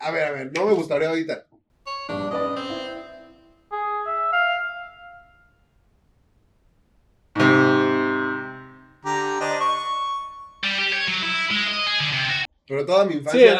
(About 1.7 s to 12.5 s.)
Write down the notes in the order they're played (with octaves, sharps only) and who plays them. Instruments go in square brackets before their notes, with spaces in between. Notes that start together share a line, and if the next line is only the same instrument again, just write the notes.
[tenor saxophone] C#5
[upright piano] A#1 G2 [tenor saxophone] D4
[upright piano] C#4 B4 D5 [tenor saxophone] D#5
[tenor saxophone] C4
[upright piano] E4
[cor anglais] G#4
E5
F5
[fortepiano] G#2 C3
[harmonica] D3 G4 A#5
D4 C5 D#5
C#6
[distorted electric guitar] G3
G4
C#5
F#3
E4
G#3
D#5
G#4
D3
C3
F#4